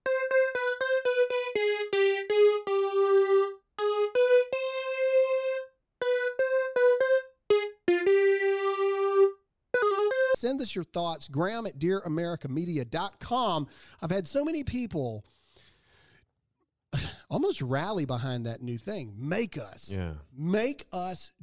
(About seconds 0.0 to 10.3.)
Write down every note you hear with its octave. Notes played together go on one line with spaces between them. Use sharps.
C5
C5
B4
C5
B4
B4
G#4
G4
G#4
G4
G#4
B4
C5
B4
C5
B4
C5
G#4
F4
G4
B4
G#4
G4
G#4
C5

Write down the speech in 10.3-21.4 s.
send us your thoughts. Graham at dearamericamedia.com. I've had so many people almost rally behind that new thing. Make us. Yeah. Make us